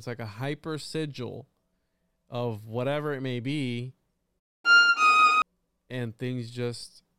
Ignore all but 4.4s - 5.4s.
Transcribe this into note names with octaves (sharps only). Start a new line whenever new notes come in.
F6
D#6